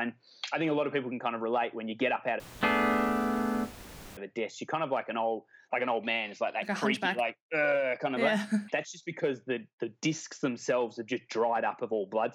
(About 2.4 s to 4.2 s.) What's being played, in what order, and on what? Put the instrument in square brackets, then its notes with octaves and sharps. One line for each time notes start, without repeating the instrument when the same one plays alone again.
[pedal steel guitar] A3 B3 D4 G#4